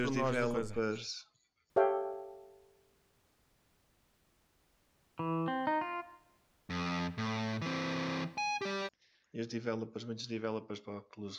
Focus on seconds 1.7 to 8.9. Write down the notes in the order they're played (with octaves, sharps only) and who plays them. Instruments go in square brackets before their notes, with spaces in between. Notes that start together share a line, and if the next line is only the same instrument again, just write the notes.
[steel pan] G4 A4 C#5 E5 F5 G5
[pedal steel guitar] E3
C4
D#4
F4
[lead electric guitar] F2
A2
E3 C4
G#5
G4 D5